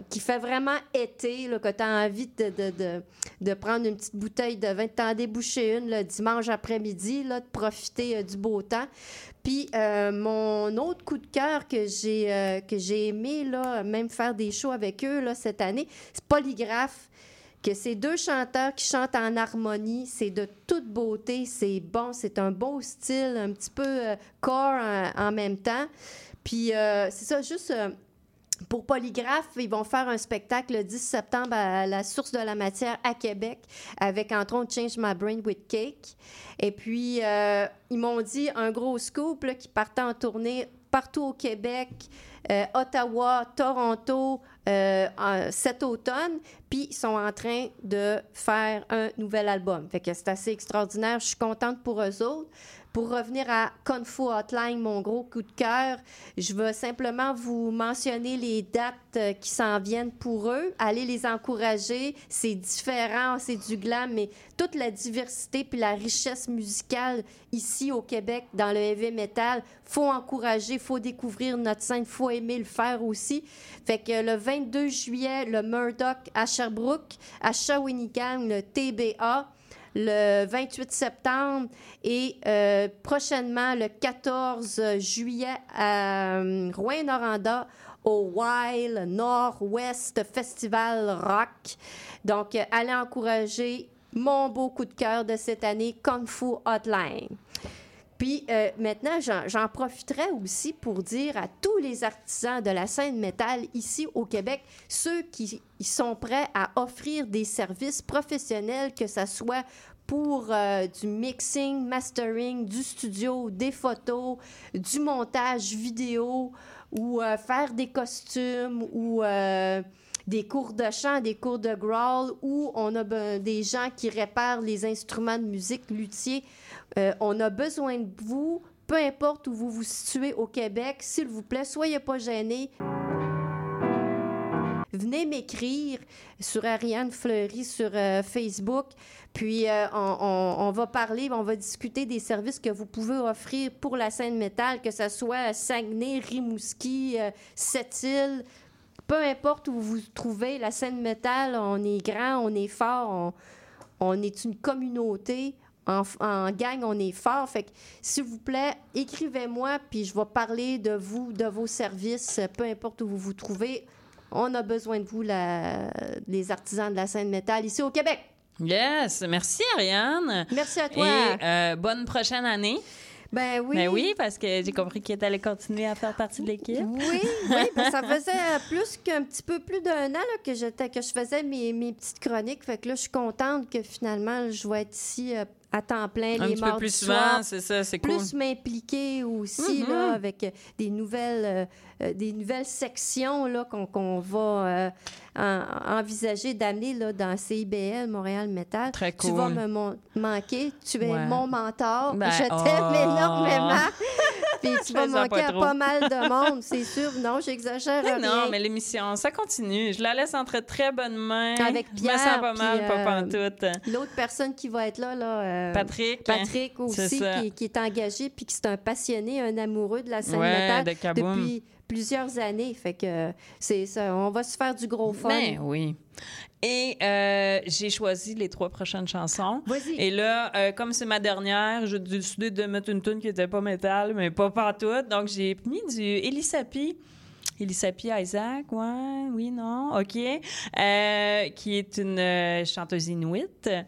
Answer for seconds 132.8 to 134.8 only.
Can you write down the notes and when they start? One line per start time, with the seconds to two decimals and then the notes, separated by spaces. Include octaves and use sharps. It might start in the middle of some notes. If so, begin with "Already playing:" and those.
Already playing: E2 C#3 E3 G3 C#4
133.08 G2 D#3 G3
133.80 A#2 G3 B3 E4
134.52 G2 E3 A#3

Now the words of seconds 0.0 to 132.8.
qui fait vraiment été, là, que tu as envie de, de, de, de prendre une petite bouteille de vin, de t'en déboucher une le dimanche après-midi, là, de profiter euh, du beau temps. Puis euh, mon autre coup de cœur que j'ai euh, que j'ai aimé, là, même faire des shows avec eux là, cette année, c'est Polygraphe que c'est deux chanteurs qui chantent en harmonie. C'est de toute beauté, c'est bon, c'est un beau style, un petit peu euh, core en, en même temps. Puis euh, c'est ça, juste euh, pour Polygraphe, ils vont faire un spectacle le 10 septembre à la Source de la Matière à Québec avec entre autres Change My Brain with Cake. Et puis, euh, ils m'ont dit un gros scoop qui partait en tournée partout au Québec, euh, Ottawa, Toronto, euh, cet automne. Puis, ils sont en train de faire un nouvel album. Fait que c'est assez extraordinaire. Je suis contente pour eux autres. Pour revenir à Kung Fu Hotline, mon gros coup de cœur, je vais simplement vous mentionner les dates euh, qui s'en viennent pour eux. Allez les encourager. C'est différent, c'est du glam, mais toute la diversité puis la richesse musicale ici au Québec dans le heavy metal, faut encourager, faut découvrir notre scène, faut le faire aussi. Fait que le 22 juillet, le Murdoch à Sherbrooke, à Shawinigan, le TBA le 28 septembre et euh, prochainement le 14 juillet à euh, Rouen-Noranda au Wild Nord-Ouest Festival Rock. Donc, allez encourager mon beau coup de cœur de cette année, Kung Fu Hotline. Puis euh, maintenant, j'en profiterai aussi pour dire à tous les artisans de la scène métal ici au Québec, ceux qui sont prêts à offrir des services professionnels, que ce soit pour euh, du mixing, mastering, du studio, des photos, du montage vidéo ou euh, faire des costumes ou euh, des cours de chant, des cours de growl ou on a des gens qui réparent les instruments de musique, luthiers. Euh, on a besoin de vous. Peu importe où vous vous situez au Québec, s'il vous plaît, soyez pas gênés.